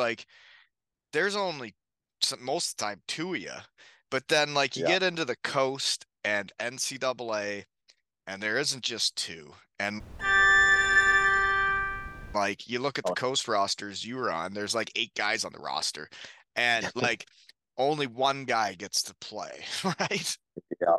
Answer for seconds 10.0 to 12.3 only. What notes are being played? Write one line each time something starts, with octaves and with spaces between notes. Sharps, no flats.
G4 A6